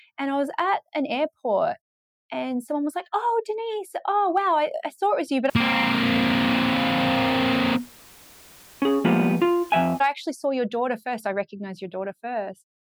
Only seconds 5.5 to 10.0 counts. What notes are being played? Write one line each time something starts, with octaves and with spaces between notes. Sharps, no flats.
A#3 C4
C#4 G#4
F3 G3 G#3 A#3 B3 F4
F4
F2 G#2 E5 G#5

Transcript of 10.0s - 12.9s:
I actually saw your daughter first. I recognized your daughter first